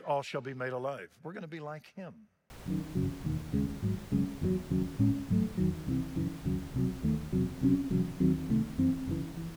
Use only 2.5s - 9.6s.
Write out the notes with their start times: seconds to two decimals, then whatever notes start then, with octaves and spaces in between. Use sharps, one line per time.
2.66 F#1 F#2 D#3
2.95 G#1 F#2 C#3 F#3
3.24 E1 D#2 D#3
3.53 D#2 C#3 G#3
3.82 G#1 G#2 F#3
4.12 F#1 F#2 C#3 G#3
4.41 F#1 E2 C#3 F#3
4.70 D#2 C#3 F#3
4.99 A1 A2 G#3 C#4
5.28 A1 G#2 F#3 A3
5.57 E2 D#3 F#3
5.87 C2 C3 E3
6.16 F#2 C#3 E3
6.44 E1 D#2 C#3 F#3
6.74 C2 C3 F#3
7.03 D#2 D#3 A3
7.32 E1 E2 C3 F#3
7.61 C2 C3 F#3 C#4
7.90 E1 E2 C#3 F#3
8.20 D#2 D#3 F#3 C4
8.49 C2 C3 D#3 A3
8.78 F#2 E3 C4
9.07 F#1 F#2 C#3 E3
9.37 E3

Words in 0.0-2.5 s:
all shall be made alive. We're going to be like him.